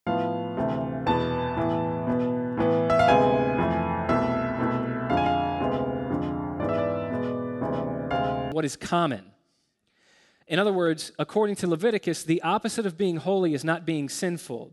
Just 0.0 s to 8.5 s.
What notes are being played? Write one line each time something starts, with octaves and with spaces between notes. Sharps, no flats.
A2 F3 B3 F5
D2 C3 E3 A3
E2 B2 B3 A5
A2 E3 B3
B2 B3
A2 E3 B3
E5
F5
D2 C3 G#3 B3 G#5
F2 E3 A3
C2 B2 A3 E5
C2 B2 A3
F2 D3 G#3 F5
G#5
F5
D2 C3 G#3 B3
F2 D3 G#3
G#2 E3 B3 D5
E5
D5
B2 G#3 B3
D2 C3 E3 G#3 B3
D2 C3 G#3 F5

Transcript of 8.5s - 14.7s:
what is common. In other words, according to Leviticus, the opposite of being holy is not being sinful.